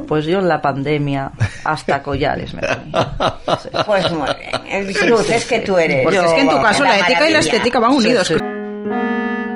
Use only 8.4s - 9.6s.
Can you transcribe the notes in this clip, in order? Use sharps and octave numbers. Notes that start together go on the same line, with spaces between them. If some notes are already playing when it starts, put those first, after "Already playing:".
Already playing: G#3 B3
G#3
A#3 B3